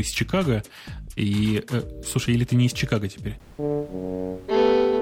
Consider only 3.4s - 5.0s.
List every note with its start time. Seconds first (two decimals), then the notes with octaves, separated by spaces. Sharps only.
3.59 D3
3.90 F#2
4.49 A3 B3 G4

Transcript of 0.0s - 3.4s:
из Чикаго. И, э, слушай, или ты не из Чикаго теперь?